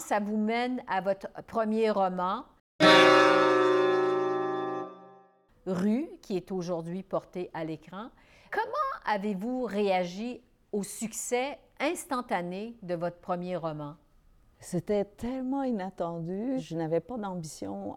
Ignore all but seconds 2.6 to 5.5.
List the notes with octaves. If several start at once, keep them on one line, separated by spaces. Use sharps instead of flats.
C3 F#3 D#4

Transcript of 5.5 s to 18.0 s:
Rue, qui est aujourd'hui porté à l'écran. Comment avez-vous réagi au succès instantané de votre premier roman? C'était tellement inattendu. Je n'avais pas d'ambition